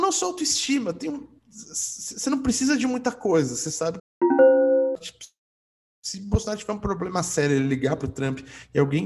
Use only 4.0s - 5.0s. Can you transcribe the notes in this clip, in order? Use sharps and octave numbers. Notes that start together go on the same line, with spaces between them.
F4
C#4
C5